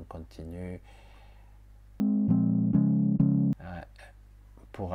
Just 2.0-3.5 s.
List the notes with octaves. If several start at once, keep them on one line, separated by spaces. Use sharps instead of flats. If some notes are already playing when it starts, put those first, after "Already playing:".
Already playing: G#3 C4
A#2 F3 G#3 C4
C#3 F3 G#3 C#4
C#3 F3 G#3 C#4